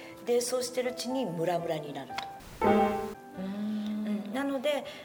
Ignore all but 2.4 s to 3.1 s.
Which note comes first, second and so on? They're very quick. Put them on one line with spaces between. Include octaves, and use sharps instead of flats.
A4 G#3 G4 A3